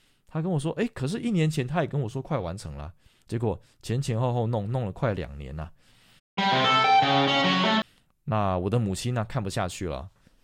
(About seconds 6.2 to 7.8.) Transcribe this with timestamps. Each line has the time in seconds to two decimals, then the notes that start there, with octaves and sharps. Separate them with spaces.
6.38 G3
6.52 C3
6.64 A4
6.84 G5
7.02 C#3
7.28 C#4
7.44 F#3
7.65 A3